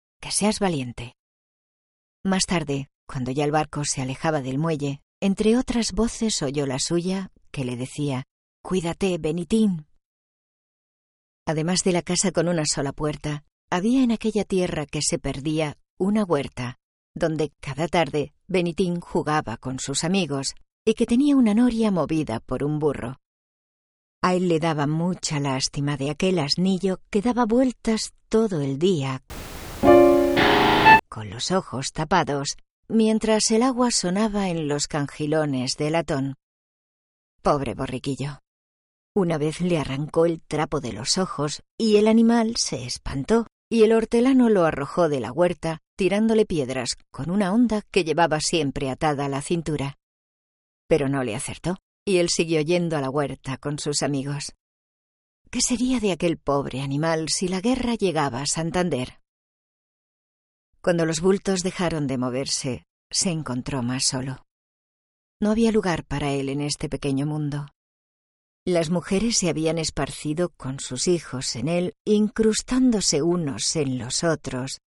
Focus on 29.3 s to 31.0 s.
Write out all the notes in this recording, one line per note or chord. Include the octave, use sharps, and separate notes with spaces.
C#4 F4 D5
D#2 G#2
A5